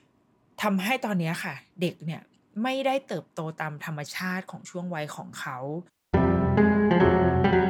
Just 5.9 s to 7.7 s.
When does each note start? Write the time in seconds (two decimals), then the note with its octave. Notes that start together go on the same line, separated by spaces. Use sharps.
6.14 F2 C3 G3
6.57 G#3
6.91 F3
7.00 F2 C3 F#3
7.44 G3
7.53 F#3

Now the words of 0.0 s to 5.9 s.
ทำให้ตอนนี้ค่ะ เด็กเนี่ยไม่ได้เติบโตตามธรรมชาติของช่วงวัยของเขา